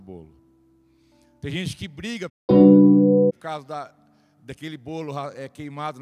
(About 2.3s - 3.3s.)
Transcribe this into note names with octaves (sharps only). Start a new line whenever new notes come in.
C#3 G3 D4 F#4 B4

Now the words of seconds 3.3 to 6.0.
por causa da, daquele bolo é, queimado